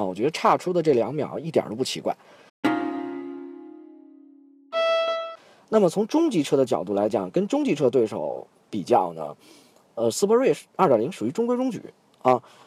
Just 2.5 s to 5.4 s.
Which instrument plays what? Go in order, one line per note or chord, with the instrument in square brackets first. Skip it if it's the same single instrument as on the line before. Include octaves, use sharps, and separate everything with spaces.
[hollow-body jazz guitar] C#4 D#4 F4
[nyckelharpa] E5